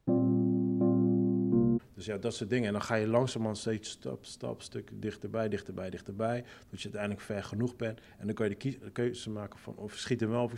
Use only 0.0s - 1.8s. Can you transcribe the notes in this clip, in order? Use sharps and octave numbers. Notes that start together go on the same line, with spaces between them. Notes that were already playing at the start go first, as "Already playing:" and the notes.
A#2 G3 C4 F4 D5
A#2 G3 C4 F4 D5
C2 C3 A#3 F4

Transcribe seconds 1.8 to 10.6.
Dus ja, dat soort dingen. En dan ga je langzamerhand steeds stap, stap, stuk dichterbij, dichterbij, dichterbij. Dat je uiteindelijk ver genoeg bent. En dan kan je de, keuze maken van of ik schiet hem wel of ik